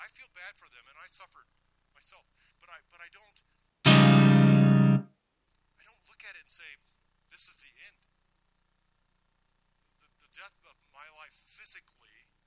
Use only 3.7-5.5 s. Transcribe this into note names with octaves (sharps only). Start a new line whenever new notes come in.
C#3 F3 G3 G#3 D#4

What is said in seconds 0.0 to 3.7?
I feel bad for them, and I suffered myself. But I but I don't